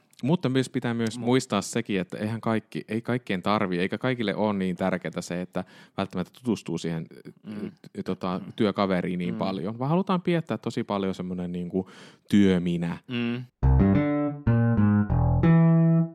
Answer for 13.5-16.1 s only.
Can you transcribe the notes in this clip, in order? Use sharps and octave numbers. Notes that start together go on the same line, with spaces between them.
C2
G2
D3
A#2
G#2
E1
E3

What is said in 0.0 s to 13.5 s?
Mutta myös pitää myös muistaa sekin, että eihän kaikki, ei kaikkien tarvi, eikä kaikille ole niin tärkeää se, että välttämättä tutustuu siihen mm. tota, työkaveriin niin mm. paljon, vaan halutaan piettää tosi paljon semmoinen niin kuin työminä Mm.